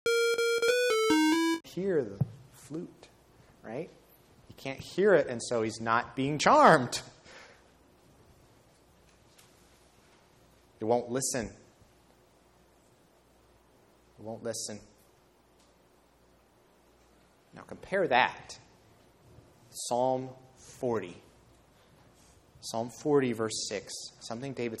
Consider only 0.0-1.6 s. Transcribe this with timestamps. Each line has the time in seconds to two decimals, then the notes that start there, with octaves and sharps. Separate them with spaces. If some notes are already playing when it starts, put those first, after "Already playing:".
0.06 A#4
0.37 A#4
0.61 A#4
0.68 B4
0.90 A4
1.10 D#4
1.32 E4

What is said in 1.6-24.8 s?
hear the flute, right? He can't hear it, and so he's not being charmed. He won't listen. He won't listen. Now compare that. Psalm 40. Psalm 40, verse 6. Something David